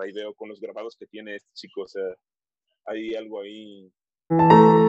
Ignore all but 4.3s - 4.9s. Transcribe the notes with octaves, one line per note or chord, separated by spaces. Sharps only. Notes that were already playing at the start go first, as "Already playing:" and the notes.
Already playing: E3
A5
A3 A#5